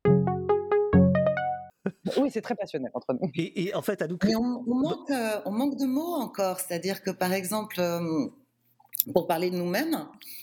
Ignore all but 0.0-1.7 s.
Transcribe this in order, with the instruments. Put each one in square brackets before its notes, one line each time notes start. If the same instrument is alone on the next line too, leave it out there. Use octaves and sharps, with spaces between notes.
[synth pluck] F#2 C#3 F#3 G#4
F#4
G#4
G#4
F#2 C#3 F#3 C#5
D#5
D#5
F#5